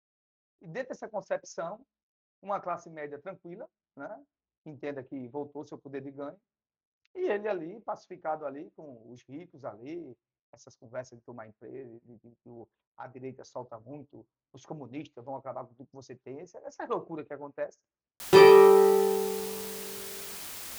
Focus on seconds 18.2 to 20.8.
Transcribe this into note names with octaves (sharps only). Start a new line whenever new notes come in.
G3 A4 D#5 D6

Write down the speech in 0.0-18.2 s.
E dentro dessa concepção, uma classe média tranquila, né, que entenda que voltou seu poder de ganho, e ele ali, pacificado ali, com os ricos ali, essas conversas de tomar emprego, de, de, a direita solta muito, os comunistas vão acabar com tudo que você tem, essa, essa loucura que acontece.